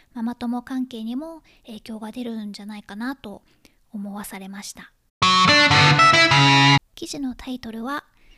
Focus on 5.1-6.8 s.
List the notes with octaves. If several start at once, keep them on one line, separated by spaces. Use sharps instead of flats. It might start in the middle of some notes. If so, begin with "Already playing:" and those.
F#3
D4
D3 B3
E5
E4
C#3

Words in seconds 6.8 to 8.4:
記事のタイトルは